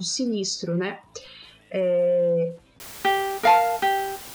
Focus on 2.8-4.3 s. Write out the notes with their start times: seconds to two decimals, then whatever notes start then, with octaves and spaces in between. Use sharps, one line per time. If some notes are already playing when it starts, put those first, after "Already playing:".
3.05 G4
3.43 A#4 F5 A5
3.82 G4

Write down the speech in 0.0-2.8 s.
sinistro, né? É,